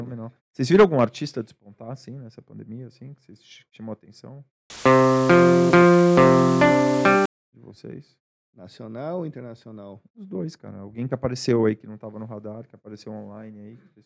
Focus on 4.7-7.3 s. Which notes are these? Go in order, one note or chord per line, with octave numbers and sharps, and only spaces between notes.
C3
F3
F3
C3
D4
G3